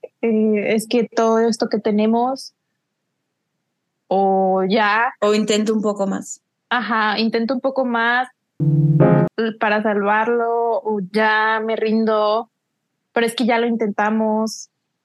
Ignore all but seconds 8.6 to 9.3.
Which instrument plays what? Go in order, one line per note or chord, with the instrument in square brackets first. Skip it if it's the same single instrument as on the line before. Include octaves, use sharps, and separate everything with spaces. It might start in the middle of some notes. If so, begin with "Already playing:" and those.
Already playing: [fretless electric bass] D3 E3
[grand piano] F3 G#3 C4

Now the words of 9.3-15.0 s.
para salvarlo, o ya me rindo, pero es que ya lo intentamos